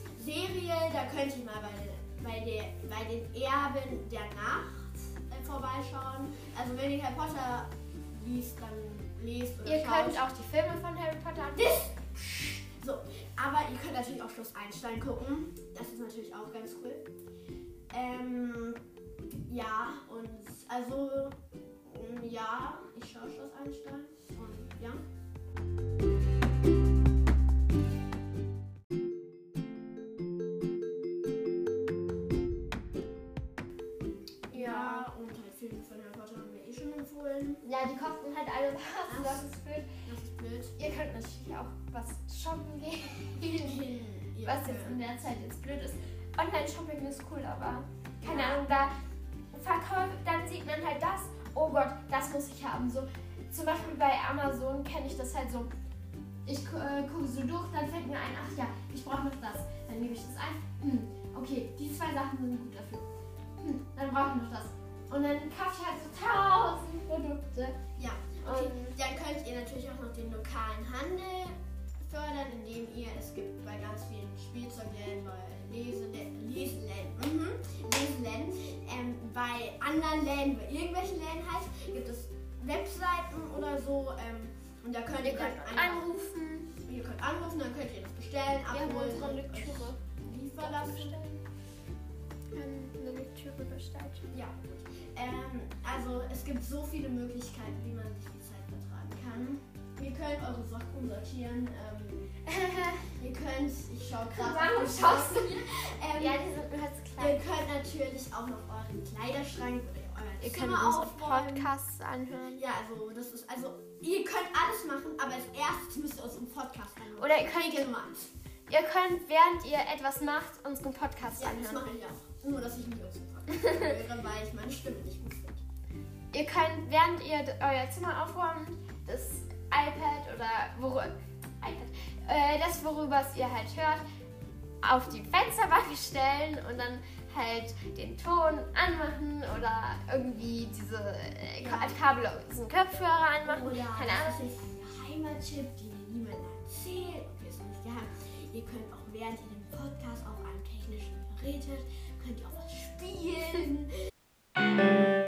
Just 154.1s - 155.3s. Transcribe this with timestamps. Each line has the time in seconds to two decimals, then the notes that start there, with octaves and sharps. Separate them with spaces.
154.57 C#3 G#3 F#5
154.78 G3 D5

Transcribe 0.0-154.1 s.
Serie, da könnt ihr mal bei, bei, der, bei den Erben der Nacht äh, vorbeischauen. Also wenn ihr Harry Potter liest, dann lest oder Ihr schaut. könnt auch die Filme von Harry Potter anschauen. So, aber ihr könnt natürlich auch Schloss Einstein gucken. Das ist natürlich auch ganz cool. Ähm, ja, und also, ja, ich schaue Schloss Einstein. Und ja. Ja, die kosten halt alle was. Ach. Das ist blöd. Das ist blöd. Ihr könnt natürlich auch was shoppen gehen. Ihr was jetzt in der Zeit jetzt blöd ist. Online-Shopping ist cool, aber keine Ja. Ahnung, da verkauft, dann sieht man halt das. Oh Gott, das muss ich haben. So, zum Beispiel bei Amazon kenne ich das halt so. Ich äh, gucke so durch, dann fällt mir ein, ach ja, ich brauche noch das. Dann gebe ich das ein. Hm, okay, die zwei Sachen sind gut dafür. Hm, dann brauche ich noch das. Und dann kaufe ich halt so tausend Produkte. Ja, okay. Und- Dann könnt ihr natürlich auch noch den lokalen Handel fördern, indem ihr, es gibt bei ganz vielen Spielzeugläden, bei Leseläden, Leseläden, mhm, Leseläden ähm, bei anderen Läden, bei irgendwelchen Läden halt, gibt es Webseiten oder so ähm, und da könnt ihr Ihr könnt einfach, anrufen. ihr könnt anrufen, dann könnt ihr das bestellen, abholen, liefern lassen. Lektüre bestellt. Ja, gut. Ähm, also es gibt so viele Möglichkeiten, wie man sich die Zeit vertragen kann. Ihr könnt eure Sachen sortieren. Ähm, ihr könnt, ich schaue gerade. Warum schaust du? Ähm, Ja, die sind nur jetzt Ihr klein. könnt natürlich auch noch euren Kleiderschrank oder euer Ihr Zimmer könnt aufräumen. Podcasts anhören. Ja, also das ist also ihr könnt alles machen, aber als erstes müsst ihr unseren Podcast anhören. Oder ihr könnt-. Ihr könnt, während ihr etwas macht, unseren Podcast Ja, das anhören. mache ich auch. Nur dass ich nicht unseren Podcast höre, weil ich meine Stimme nicht gut finde. Ihr könnt, während ihr euer Zimmer aufräumt, das iPad oder worüber, iPad, äh, das, worüber es ihr halt hört, auf die Fensterbank stellen und dann halt den Ton anmachen oder irgendwie diese äh, Ja. kabellosen Kopfhörer anmachen. Oder Keine das Ahnung. ist jetzt ein geheimer Tipp, den ihr niemandem erzählt. Okay, ist nicht geheim. Ihr könnt auch während ihr den Podcast auf einem technischen Gerät hört, könnt ihr auch was spielen.